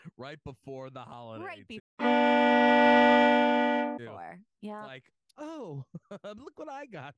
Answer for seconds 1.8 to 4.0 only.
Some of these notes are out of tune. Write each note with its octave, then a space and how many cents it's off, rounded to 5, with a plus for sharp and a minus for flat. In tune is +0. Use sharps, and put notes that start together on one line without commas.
B3 -30 D4 +0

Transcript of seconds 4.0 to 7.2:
before. Yeah. Like, oh, look what I got.